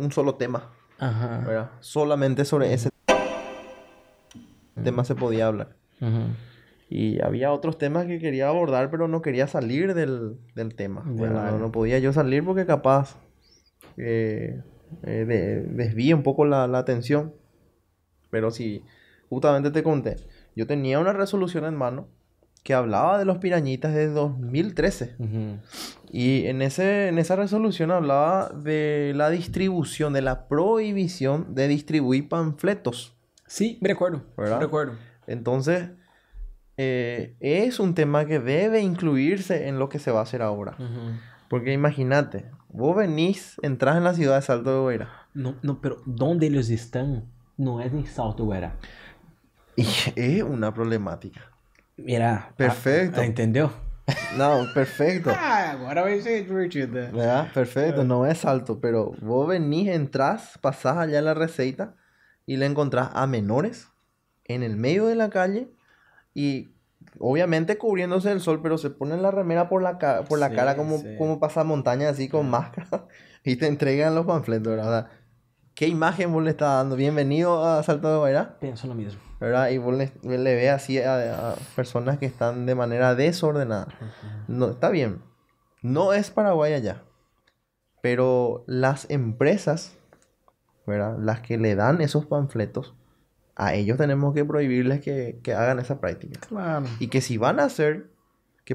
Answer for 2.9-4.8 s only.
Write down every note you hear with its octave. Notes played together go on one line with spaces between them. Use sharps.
C4 D#4 E4 G4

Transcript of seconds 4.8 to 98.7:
tema se podía hablar. Y había otros temas que quería abordar, pero no quería salir del, del tema. No, no podía yo salir porque capaz eh, eh, de- desvía un poco la, la atención. Pero sí, justamente te conté, yo tenía una resolución en mano que hablaba de los pirañitas de 2013. Uhum. Y en, ese, en esa resolución hablaba de la distribución, de la prohibición de distribuir panfletos. Sim, me. ¿Verdad? Me recordo. Entonces, eh, es un tema que debe incluirse en lo que se va a hacer ahora. Porque imagínate, vos venís, entras en la ciudad de Salto de Guaira. Não, não, pero onde eles estão não é em Salto Guará. Y es una problemática. Mira. Perfeito. ah, entendeu? No, perfecto. Ah, agora vai ser divertido. ¿Verdad? Perfecto, no es salto, pero vos venís, entras, pasás allá en la receta y le encontrás a menores en el medio de la calle y obviamente cubriéndose del sol, pero se ponen la remera por la, ca- por la Sí, cara como, sí. como montaña así con máscara y te entregan los panfletos, ¿verdad? ¿Qué imagen vos le estás dando? Bienvenido a Salto de Guairá, Penso no mesmo. ¿Verdad? Y vos le, le ves así a, a personas que están de manera desordenada. No, está bien. No es Paraguay allá. Pero las empresas, ¿verdad? Las que le dan esos panfletos, a ellos tenemos que prohibirles que, que hagan esa práctica. Claro. Y que si van a hacer, que